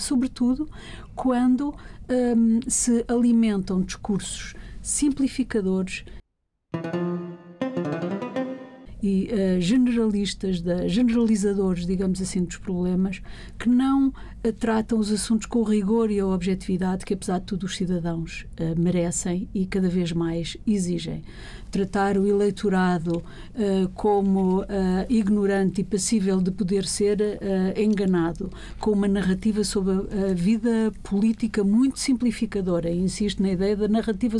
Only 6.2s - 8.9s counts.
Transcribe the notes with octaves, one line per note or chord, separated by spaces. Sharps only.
E3
E3
F3
C4
F3
D3
E3
F3
G3
B3
C4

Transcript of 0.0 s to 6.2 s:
sobretudo quando um, se alimentam discursos simplificadores